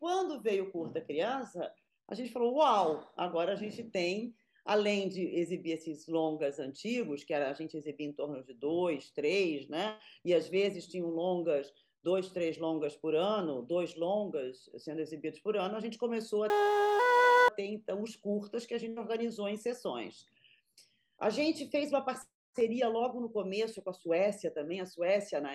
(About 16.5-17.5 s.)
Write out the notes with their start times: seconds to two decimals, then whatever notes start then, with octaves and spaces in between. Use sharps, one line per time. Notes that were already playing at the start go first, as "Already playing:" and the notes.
Already playing: G#4
17.00 B4